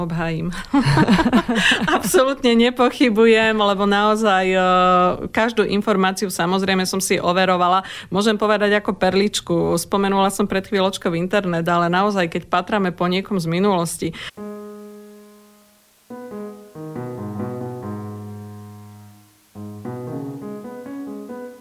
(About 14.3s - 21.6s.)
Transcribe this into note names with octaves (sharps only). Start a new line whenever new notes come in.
G#3
B3
G#3
D#3
B2
G#2
G#2
B2
B2
G#2
G#2
B2
D#3
C#3
G#3
B3
C#4
G#3
B3